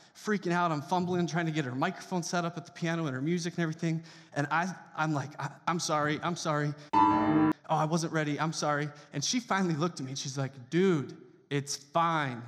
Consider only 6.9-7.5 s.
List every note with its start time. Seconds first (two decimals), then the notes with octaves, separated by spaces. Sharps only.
6.93 G#2 A5 B5
7.10 A1
7.27 D#3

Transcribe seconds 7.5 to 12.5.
Oh, I wasn't ready, I'm sorry. And she finally looked at me and she's like, dude, it's fine.